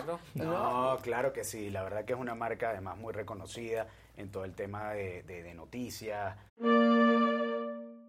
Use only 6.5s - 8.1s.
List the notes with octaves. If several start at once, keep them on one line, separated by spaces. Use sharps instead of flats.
A#3 D5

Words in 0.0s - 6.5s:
¿no? No, claro que sí. La verdad que es una marca además muy reconocida en todo el tema de, de- de noticias.